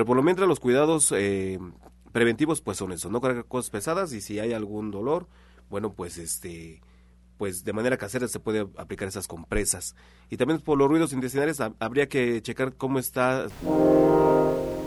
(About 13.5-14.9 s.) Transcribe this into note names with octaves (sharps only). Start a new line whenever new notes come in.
F2 C3 D#3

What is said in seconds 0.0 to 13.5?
por lo menos los cuidados eh, preventivos pues son eso, no cargar cosas pesadas y si hay algún dolor, bueno pues este pues de manera casera se puede aplicar esas compresas. Y también por los ruidos intestinales habría que checar cómo está